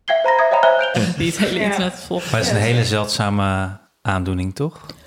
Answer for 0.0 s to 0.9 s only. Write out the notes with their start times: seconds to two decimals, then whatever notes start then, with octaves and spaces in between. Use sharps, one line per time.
0.08 E5 F5 G5 G#6 C7 G7
0.24 C5 A#5 B5 A#6
0.39 E5 D#6 G#6
0.51 C#5 D#5 F5 G5 A#5 B5
0.63 C5 E5 G#5 F6 F#6 G7
0.79 G6 D7 F7 G7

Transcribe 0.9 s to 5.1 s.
die het hele internet volgt. Maar het is een hele zeldzame aandoening, toch?